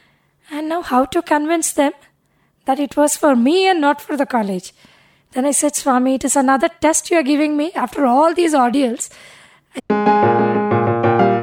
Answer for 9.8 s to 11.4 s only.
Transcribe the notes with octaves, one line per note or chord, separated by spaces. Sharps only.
G#3
G#3 G#5
A#2
G#3
G#3
A#2
A#2
A#2 G5
G3 F5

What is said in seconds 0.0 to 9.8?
And now how to convince them that it was for me and not for the college? Then I said, Swami, it is another test you are giving me after all these ordeals. I